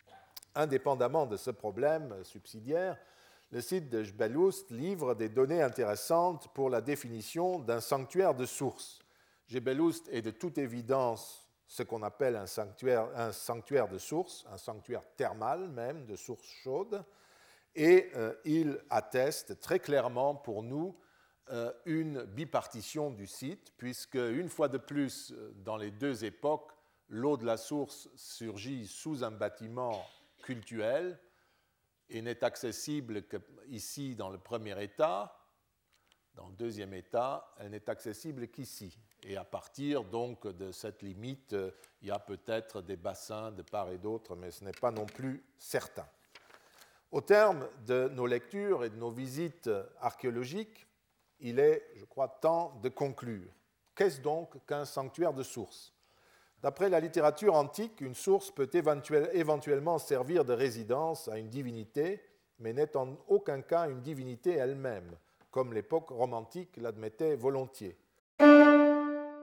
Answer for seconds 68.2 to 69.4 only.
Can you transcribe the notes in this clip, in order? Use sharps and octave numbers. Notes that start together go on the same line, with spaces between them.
D4